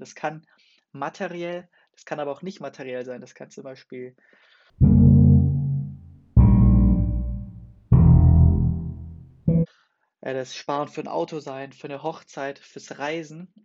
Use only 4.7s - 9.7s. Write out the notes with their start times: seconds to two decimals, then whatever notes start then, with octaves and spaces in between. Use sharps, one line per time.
4.81 F2 C#3 G3 A#3
6.36 A#1 G#2 G3
7.92 E1 E2 C3
9.48 E3